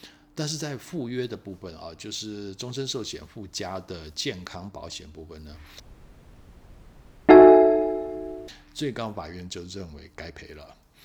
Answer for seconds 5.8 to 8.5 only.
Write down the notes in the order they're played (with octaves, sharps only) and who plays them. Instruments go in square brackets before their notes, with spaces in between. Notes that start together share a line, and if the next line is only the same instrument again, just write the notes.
[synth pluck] D#4 F#4 A4 E5 G#5